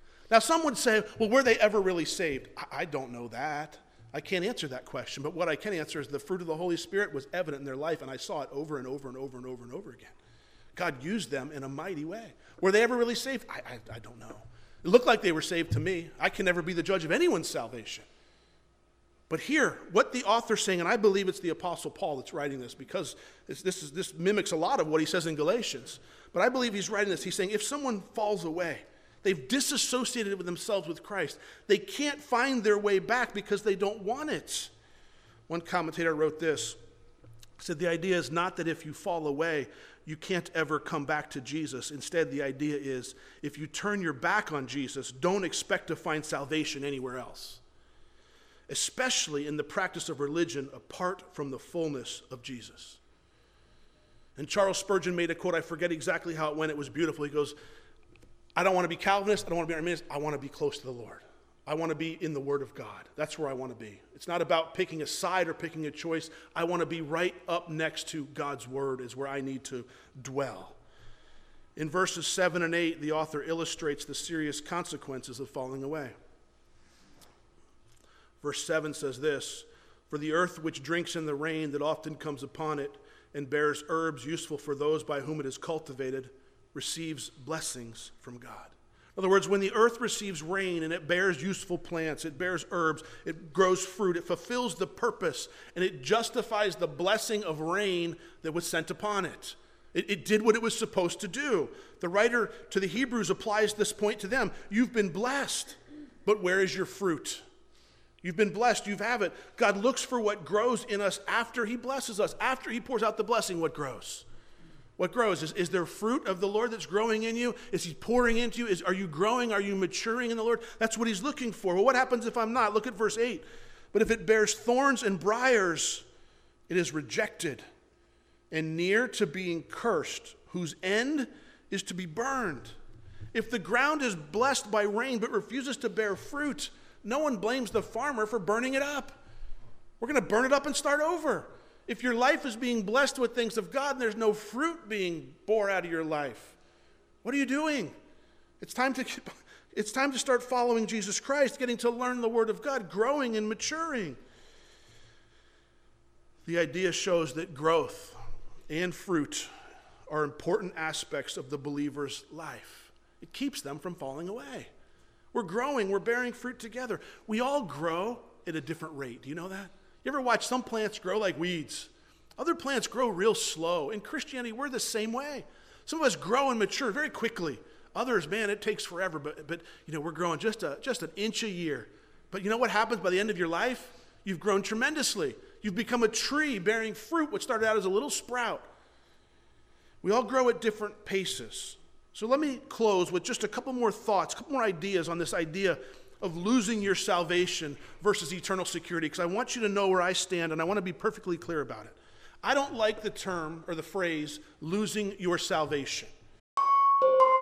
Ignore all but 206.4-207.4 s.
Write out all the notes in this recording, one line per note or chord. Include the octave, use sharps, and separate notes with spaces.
C#6
C5
C6